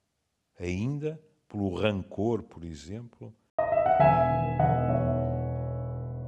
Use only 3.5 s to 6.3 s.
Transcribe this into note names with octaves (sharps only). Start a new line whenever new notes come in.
D#5
E5
F#5
E1 E5 G#5
D#3
E1 D#5 F#5
E2 C#5 E5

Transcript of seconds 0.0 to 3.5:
ainda pelo rancor, por exemplo,